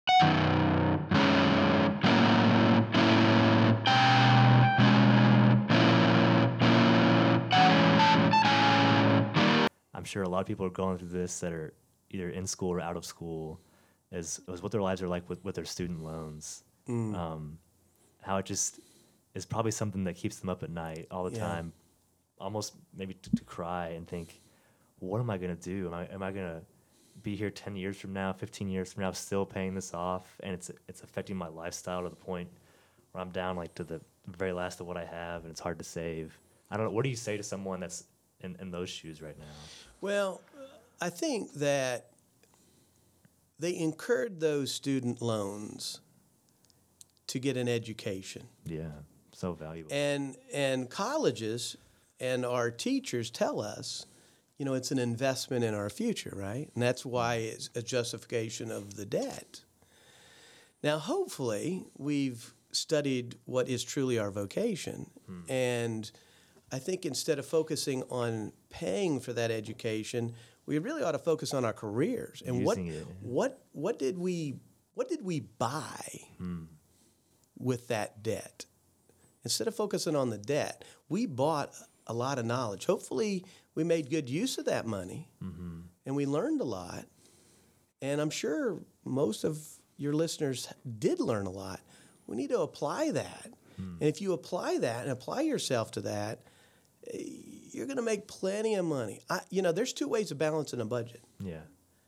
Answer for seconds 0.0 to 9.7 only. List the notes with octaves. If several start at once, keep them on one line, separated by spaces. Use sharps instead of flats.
F#5
F#2 D#3
F#2 D#3 G#3 C#4
A2 F#3 A#3 C#4 E4
A2 F#3 A#3 C#4 E4
B2 G#3 C#4 G5
B2 G#3 C#4
A#2 F3 A#3 C#4 E4
A#2 F3 A#3 C#4 E4
A2 E3 G#3 C#4 F#5
A5
A5
A2 E3 G#3 C#4 G#5
D#3 G3 A#3